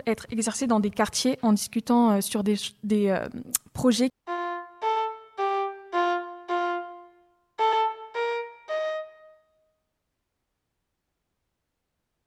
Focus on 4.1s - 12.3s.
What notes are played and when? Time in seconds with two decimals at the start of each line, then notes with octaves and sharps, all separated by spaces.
4.28 F4
4.83 A4
5.38 G4
5.93 F4
6.49 F4
7.59 A4
8.15 A#4
8.69 D#5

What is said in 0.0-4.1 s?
être exercée dans des quartiers en discutant euh, sur des, euh, projets